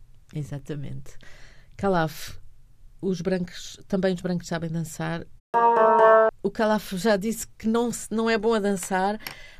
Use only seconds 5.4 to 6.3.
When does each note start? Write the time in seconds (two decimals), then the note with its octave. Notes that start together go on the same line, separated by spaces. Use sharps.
5.54 A#3
5.76 A3
5.99 A3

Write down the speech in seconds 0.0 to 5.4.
Exatamente. Calaf, os brancos, também os brancos sabem dançar.